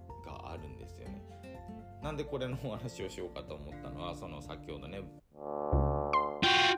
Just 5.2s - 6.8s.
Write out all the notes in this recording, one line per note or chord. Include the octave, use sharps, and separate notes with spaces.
D2
C#2
C6
F4 F#4 G5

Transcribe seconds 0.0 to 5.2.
があるんですよね。なんでこれのお話をしようかと思ったのはその先ほどね